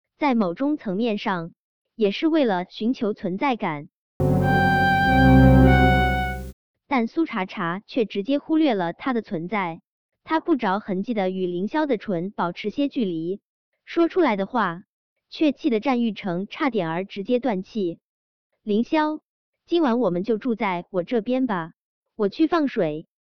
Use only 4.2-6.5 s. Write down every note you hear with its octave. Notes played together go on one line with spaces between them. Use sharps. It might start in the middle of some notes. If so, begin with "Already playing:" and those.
Already playing: G1 F#2 D3 F#3 C4
G5
C2 C3 F#3 C4
F#5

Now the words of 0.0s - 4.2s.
在某种层面上，也是为了寻求存在感，